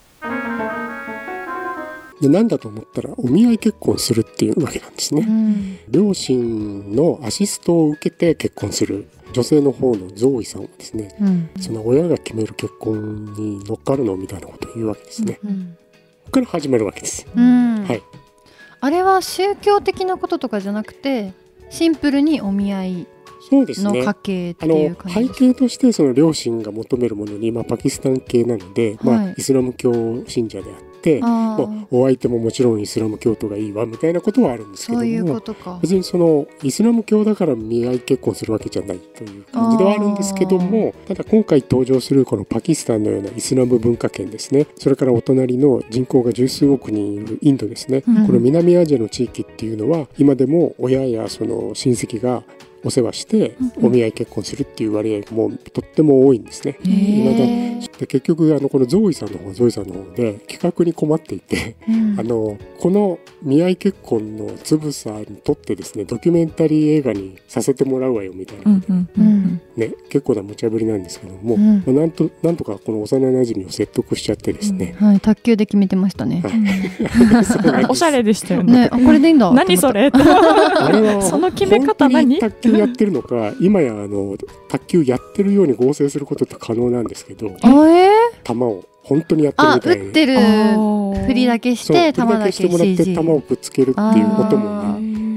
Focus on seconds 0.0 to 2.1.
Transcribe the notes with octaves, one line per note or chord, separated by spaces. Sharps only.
A#3 D#4
C4 C#4
A#3
C4
A3
A#3 D#4
C#4
A3
F#4
C4 F4
F#4
F4
C4 D#4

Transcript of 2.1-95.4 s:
でなんだと思ったらお見合い結婚するっていうわけなんですうねん。両親のアシストを受けて結婚する女性の方のゾーイさんはですねうん。その親が決める結婚に乗っかるのみたいなことを言うわけですね、うんから始まるわけですうん。はい。あれは宗教的なこととかじゃなくてシンプルにお見合いそうですね。の家系っていう感じ背景としてその両親が求めるものに、まあ、パキスタン系なので、まはい。あ、イスラム教信者であって、あまあーお相手ももちろんイスラム教徒がいいわみたいなことはあるんですけども別にそのイスラム教だから見合い結婚するわけじゃないという感じではあるんですけどもただ今回登場するこのパキスタンのようなイスラム文化圏ですね。それからお隣の人口が十数億人いるインドですね、うん。この南アジアの地域っていうのは今でも親やその親戚がお世話してお見合い結婚するっていう割合がもうとっても多いんですね。へー。で結局あのこのゾーイさんの方はゾーイさんの方で企画に困っていて、うん。あのこの見合い結婚のつぶさにとってですねドキュメンタリー映画にさせてもらうわよみたいな、うんうんうんね結構な無茶ぶりなんですけども、うん。まあなんとなんとかこの幼馴染を説得しちゃってですね、はい卓球で決めてましたね。はい。おしゃれでしたよね。ねあこれでいいんだ何それ？その決め方何？球やってるのか今やあの卓球やってるように合成することって可能なんですけどあえー？球を本当にやってるあみたいに打ってる。振りだけして球だけしてもらって球をくっつけるっていう音もあな